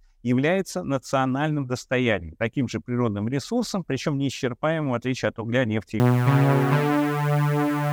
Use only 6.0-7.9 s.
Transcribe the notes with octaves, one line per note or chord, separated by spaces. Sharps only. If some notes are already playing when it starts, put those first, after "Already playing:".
Already playing: B2
C#3
D3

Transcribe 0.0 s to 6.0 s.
является национальным достоянием, таким же природным ресурсом, причем неисчерпаемым, в отличие от угля, нефти и